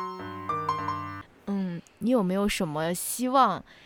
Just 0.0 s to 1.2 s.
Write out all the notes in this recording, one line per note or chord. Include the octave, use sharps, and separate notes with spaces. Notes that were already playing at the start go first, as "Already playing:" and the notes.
Already playing: F#3 C6
G2
D#3 D6
C6
G2
C6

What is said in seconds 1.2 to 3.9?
嗯，你有没有什么希望